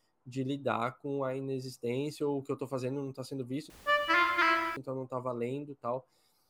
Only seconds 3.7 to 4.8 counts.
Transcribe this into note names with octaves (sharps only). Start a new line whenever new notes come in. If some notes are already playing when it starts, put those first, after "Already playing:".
D5
E4
F4
F4
E4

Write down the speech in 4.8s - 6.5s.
então não está valendo tal.